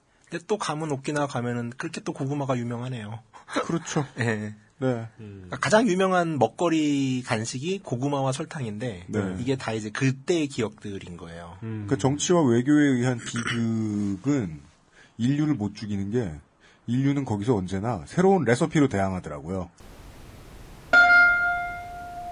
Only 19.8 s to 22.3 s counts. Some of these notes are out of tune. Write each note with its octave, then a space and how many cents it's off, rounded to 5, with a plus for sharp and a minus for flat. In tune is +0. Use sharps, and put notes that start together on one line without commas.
F5 +15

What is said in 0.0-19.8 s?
근데 또 가면 오키나와 가면은 그렇게 또 고구마가 유명하네요. 그렇죠. 예. 네. 그러니까 가장 유명한 먹거리 간식이 고구마와 설탕인데 네. 이게 다 이제 그때의 기억들인 거예요. 음. 그 정치와 외교에 의한 비극은 인류를 못 죽이는 게 인류는 거기서 언제나 새로운 레시피로 대항하더라고요.